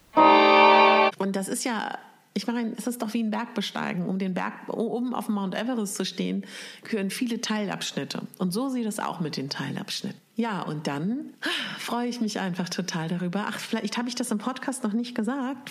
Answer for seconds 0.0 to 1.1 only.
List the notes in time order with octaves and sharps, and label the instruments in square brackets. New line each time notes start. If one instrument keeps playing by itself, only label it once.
[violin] A3 G4 [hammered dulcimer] D#4 C5 D5